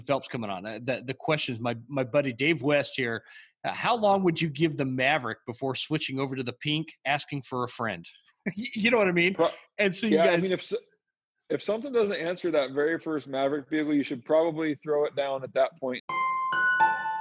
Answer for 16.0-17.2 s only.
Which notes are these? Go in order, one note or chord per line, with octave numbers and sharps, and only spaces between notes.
C6
F#6
A5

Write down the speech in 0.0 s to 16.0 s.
Phelps coming on. Uh, the the questions my my buddy Dave West here. Uh, how long would you give the Maverick before switching over to the pink, asking for a friend? you know what I mean? And so you yeah guys, i mean if so- if something doesn't answer that very first maverick vehicle you should probably throw it down at that point